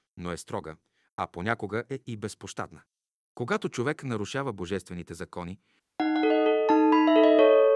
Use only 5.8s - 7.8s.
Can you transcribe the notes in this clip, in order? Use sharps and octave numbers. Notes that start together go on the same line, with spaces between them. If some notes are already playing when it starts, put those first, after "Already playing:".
D#4 F#5
F#5
A4
D#5
A4
D#4 A5
D#4 B5
E5
A4
D#5
A4 C#5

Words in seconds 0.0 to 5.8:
но е строга, а понякога е и безпощадна. Когато човек нарушава божествените закони,